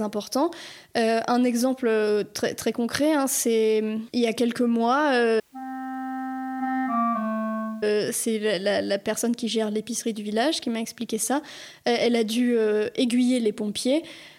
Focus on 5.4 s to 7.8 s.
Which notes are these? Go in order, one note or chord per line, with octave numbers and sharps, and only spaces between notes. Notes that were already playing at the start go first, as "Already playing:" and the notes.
C4
C4
A#3
A3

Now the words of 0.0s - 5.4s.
important. un exemple très, très concret, hein, c'est il y a quelques mois,